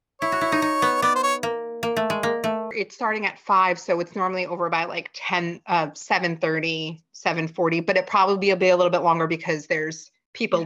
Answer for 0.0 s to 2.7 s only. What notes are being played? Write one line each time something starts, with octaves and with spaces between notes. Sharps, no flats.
E4 C#5
F#4
E4
D#4
D#4
B3
B3 D5
C5
C#5
A#3
A#3
A3
G#3
A#3
A3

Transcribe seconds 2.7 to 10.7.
It's starting at five. So it's normally over by like 10, uh, 7.30, 7.40, but it probably will be a little bit longer because there's people Yeah.